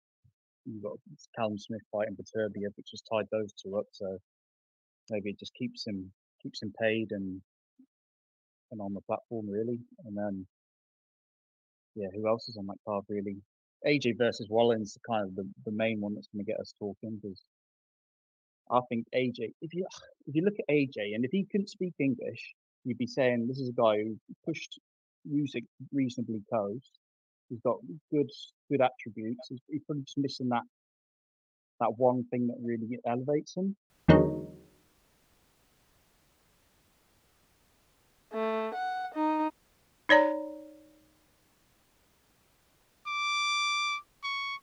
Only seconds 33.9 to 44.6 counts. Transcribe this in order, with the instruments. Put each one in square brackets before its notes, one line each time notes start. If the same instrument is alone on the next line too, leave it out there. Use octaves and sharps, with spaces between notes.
[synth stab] E2 D3 D#3 F#3 G#3 D#4
[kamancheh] A3
F#5
D#4
[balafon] D#4 C#5 D5 A#5
[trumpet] D6
C#6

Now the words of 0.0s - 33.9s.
you've got Callum Smith fighting Viterbia, which has tied those two up. So maybe it just keeps him keeps him paid and and on the platform really. And then yeah, who else is on that card really? AJ versus Wallins kind of the, the main one that's going to get us talking because I think AJ. If you if you look at AJ and if he couldn't speak English, you'd be saying this is a guy who pushed music reasonably close. He's got good good attributes. He's, he's probably just missing that that one thing that really elevates him.